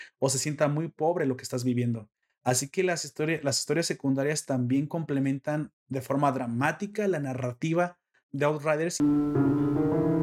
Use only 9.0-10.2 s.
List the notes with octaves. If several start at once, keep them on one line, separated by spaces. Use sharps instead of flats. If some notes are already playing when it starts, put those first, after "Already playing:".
Already playing: D3
C#3
D3
D#3
E3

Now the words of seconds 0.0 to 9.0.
o se sienta muy pobre lo que estás viviendo. Así que las, las historias secundarias también complementan de forma dramática la narrativa de Outriders